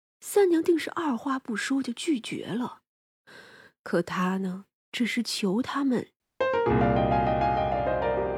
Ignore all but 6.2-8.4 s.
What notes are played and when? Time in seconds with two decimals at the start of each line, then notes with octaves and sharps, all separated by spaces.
6.40 C5
6.53 A#4
6.66 C2 A#2 G#4
6.81 D5 F5
6.96 D#5 G5
7.11 F5 G#5
7.26 D#5 G5
7.41 F5 G#5
7.57 D#5 G5
7.72 D5 F5
7.87 C5 D#5
8.02 A#4 D5
8.17 G4 A#4